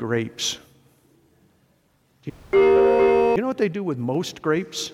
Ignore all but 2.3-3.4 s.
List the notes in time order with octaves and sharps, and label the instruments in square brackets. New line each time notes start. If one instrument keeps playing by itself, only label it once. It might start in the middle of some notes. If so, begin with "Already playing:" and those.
[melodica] A#3 [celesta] G4
[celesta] C5
G4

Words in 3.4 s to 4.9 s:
you know what they do with most grapes?